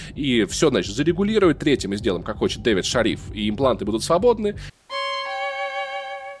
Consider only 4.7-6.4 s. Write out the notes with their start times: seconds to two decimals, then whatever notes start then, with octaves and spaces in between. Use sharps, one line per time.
4.91 C#5 C6
5.28 G5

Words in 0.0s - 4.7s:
и все, значит, зарегулирует. Третье, мы сделаем как хочет Дэвид Шариф, и импланты будут свободны.